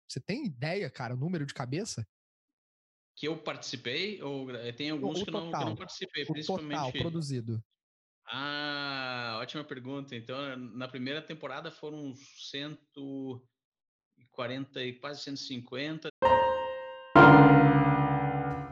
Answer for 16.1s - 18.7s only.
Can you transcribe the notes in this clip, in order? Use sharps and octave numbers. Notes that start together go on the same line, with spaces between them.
C5 A#5
C#2 D3 F4 A#4 C6 F6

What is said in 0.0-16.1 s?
Você tem ideia, cara, o número de cabeça? Que eu participei? Ou eh, tem alguns o, o que, total, não, que eu não participei, o principalmente. Total, produzido. Ah, ótima pergunta. Então, na primeira temporada foram cento. 40 e quase 150,